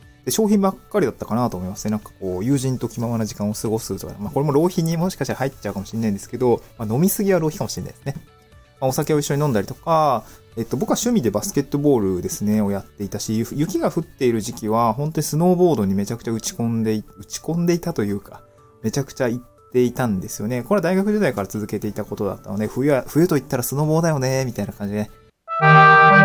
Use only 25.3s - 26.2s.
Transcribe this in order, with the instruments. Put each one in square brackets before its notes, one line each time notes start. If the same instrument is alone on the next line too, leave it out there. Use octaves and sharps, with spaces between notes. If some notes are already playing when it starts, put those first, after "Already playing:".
[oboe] E5
[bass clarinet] D#3 [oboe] G4
[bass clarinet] D#3
[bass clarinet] G3 [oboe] G5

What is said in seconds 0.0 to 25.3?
で消費ばっかりだったかなと思いますね。なんかこう、友人と気ままな時間を過ごすとか、まあこれも浪費にもしかしたら入っちゃうかもしれないんですけど、まあ飲みすぎは浪費かもしれないですね。まあ、お酒を一緒に飲んだりとか、えっと、僕は趣味でバスケットボールですね、をやっていたし、雪が降っている時期は、本当にスノーボードにめちゃくちゃ打ち込んで、打ち込んでいたというか、めちゃくちゃ行っていたんですよね。これは大学時代から続けていたことだったので、冬は、冬と言ったらスノボーだよね、みたいな感じでね。